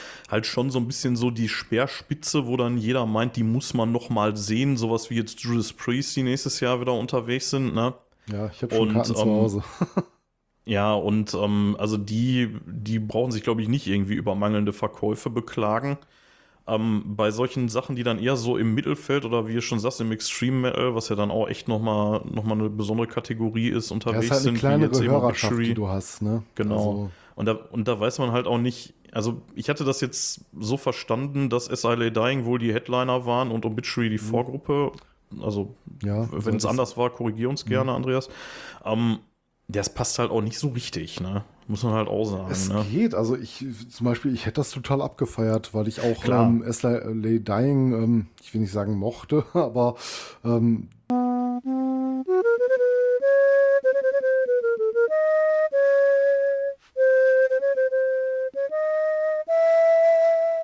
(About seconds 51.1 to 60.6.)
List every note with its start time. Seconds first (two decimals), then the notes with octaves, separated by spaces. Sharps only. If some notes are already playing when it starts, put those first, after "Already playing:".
Already playing: B3
51.65 C4
52.27 F#4
52.43 A#4
52.59 B4
52.69 C5
52.78 B4
53.21 C#5
53.84 C5
53.94 C#5
54.03 C5
54.13 C#5
54.22 C5
54.47 B4
54.62 A#4
54.78 A4
54.94 A#4
55.09 D#5
55.72 C#5
56.97 C5
57.50 C5
57.61 C#5
57.76 C5
57.91 C5
58.55 C#5
58.70 D#5
59.48 E5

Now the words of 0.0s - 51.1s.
halt schon so ein bisschen so die Speerspitze, wo dann jeder meint, die muss man noch mal sehen, sowas wie jetzt Judas Priest, die nächstes Jahr wieder unterwegs sind, ne? Ja, ich habe schon Und, Karten zu ähm, Hause. Ja, und ähm, also die, die brauchen sich, glaube ich, nicht irgendwie über mangelnde Verkäufe beklagen. Ähm, bei solchen Sachen, die dann eher so im Mittelfeld oder wie ihr schon sagst, im Extreme Metal, was ja dann auch echt nochmal noch mal eine besondere Kategorie ist, Ja, unterwegs ist halt eine sind, wie kleinere jetzt eben Hörerschaft, die du hast, ne? Genau. Also, Und da, und da weiß man halt auch nicht, also ich hatte das jetzt so verstanden, dass SILA Dying wohl die Headliner waren und Obituary die Vorgruppe. Also, Mhm. ja, wenn es anders war, korrigier uns gerne, Andreas. Ähm, das passt halt auch nicht so richtig, ne? Muss man halt auch sagen, Es ne? geht, also ich zum Beispiel, ich hätte das total abgefeiert, weil ich auch Klar. ähm, SLA Dying, ähm, ich will nicht sagen mochte, aber ähm,